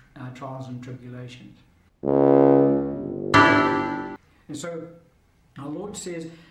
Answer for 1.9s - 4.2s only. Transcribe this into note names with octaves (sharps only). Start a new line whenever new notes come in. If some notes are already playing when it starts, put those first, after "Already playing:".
C#2
G1
D4 E4 G4